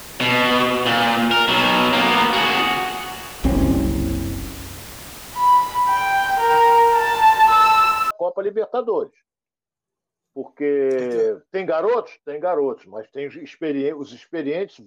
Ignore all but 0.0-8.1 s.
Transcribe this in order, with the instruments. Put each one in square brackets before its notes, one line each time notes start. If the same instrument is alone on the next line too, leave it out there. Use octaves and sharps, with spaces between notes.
[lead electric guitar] B2
A#2
A#4
B2 F#3
A#3 B3
F#4 G#4
[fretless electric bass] F#1 C2 C4 C#4
[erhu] B5
G5
A#4
A5
E6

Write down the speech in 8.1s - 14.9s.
Copa Libertadores. Porque tem garotos? Tem garotos, mas tem os experientes